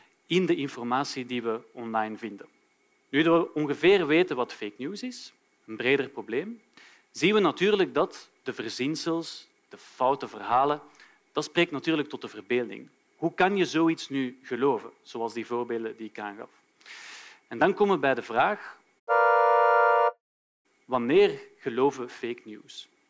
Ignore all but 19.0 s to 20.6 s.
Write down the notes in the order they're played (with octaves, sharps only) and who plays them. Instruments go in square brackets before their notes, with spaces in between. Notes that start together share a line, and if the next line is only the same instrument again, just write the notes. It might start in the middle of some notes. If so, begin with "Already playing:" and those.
[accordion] A#4 B4 D5 F5 F6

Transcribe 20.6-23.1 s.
wanneer geloven fake news?